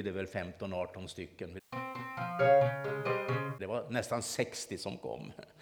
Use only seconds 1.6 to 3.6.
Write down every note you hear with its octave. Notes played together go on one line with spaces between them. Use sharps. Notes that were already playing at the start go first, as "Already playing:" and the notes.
C4
C4
F3
C#3 C#5 F5
C#3
G#3
G3 C5 D#5
C#3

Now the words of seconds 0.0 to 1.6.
det väl 15-18 stycken.